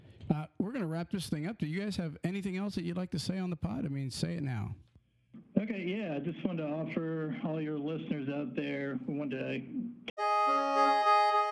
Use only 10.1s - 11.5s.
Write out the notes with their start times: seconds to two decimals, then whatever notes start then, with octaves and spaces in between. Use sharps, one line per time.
10.18 G#4 D#5
10.47 C#4
10.76 G#4
11.05 G#4
11.34 G#4